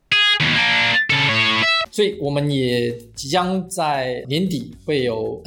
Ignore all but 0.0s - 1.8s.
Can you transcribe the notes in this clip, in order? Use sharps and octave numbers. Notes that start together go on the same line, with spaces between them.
G#4
D#2 B2
A#3 D4
C#3 A4
A2 C#5
E5